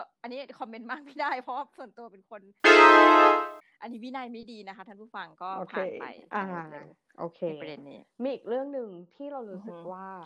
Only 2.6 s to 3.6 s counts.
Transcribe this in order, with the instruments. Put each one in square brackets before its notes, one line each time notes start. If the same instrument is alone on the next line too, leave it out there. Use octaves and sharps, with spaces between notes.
[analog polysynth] D#4 F4 G#4 A4 C5 E5